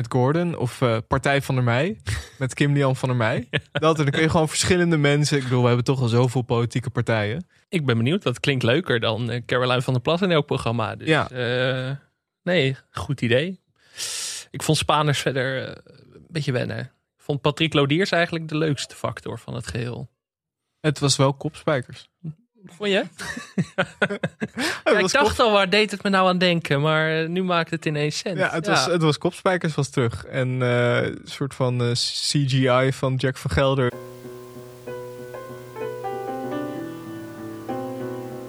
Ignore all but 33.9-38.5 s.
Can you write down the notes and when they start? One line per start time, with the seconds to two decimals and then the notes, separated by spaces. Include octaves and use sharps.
33.92 B2 C5
34.24 B2
34.55 B2
34.86 B2 B4
35.18 B2
35.34 C5
35.49 B2
35.76 A4
35.81 B2 B4
36.04 G4
36.12 B2
36.27 C4
36.43 B2
36.51 D4
36.75 E3
37.06 A2
37.37 A2
37.69 B2 C4
38.00 B2
38.31 B2